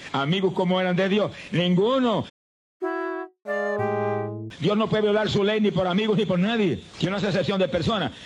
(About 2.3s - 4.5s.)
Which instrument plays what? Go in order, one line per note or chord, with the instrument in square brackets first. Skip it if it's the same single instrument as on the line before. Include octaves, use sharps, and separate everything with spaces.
[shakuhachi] E4 [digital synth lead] F#4
[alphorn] G#3 [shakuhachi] D5 [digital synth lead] F5
[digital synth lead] A2 [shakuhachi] G4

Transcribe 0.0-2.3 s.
Amigos como eran de Dios. Ninguno.